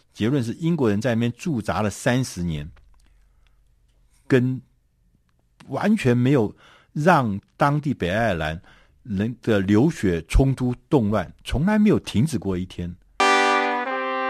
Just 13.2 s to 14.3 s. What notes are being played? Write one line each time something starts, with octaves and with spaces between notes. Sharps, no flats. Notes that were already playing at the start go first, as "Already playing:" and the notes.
Already playing: B3 D4 G4
C4 G4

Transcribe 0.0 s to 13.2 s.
结论是英国人在那边驻扎了三十年，跟完全没有让当地北爱尔兰。人的流血冲突动乱从来没有停止过一天，